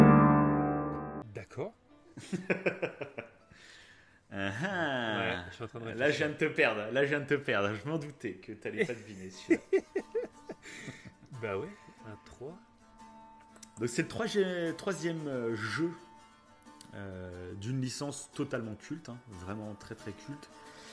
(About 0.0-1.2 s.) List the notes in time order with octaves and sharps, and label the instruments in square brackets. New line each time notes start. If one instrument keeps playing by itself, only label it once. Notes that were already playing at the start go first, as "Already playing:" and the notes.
Already playing: [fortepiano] D2 D3 G3 A#3 D4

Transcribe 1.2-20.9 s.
D'accord. Ah ah. Ouais, je suis en train de Là, je viens de te perdre. Là, je viens de te perdre. Je m'en doutais que t'allais pas deviner celui-là. Bah ouais, un 3. Donc, c'est le troisième, troisième euh, jeu euh, d'une licence totalement culte, hein, vraiment très très culte.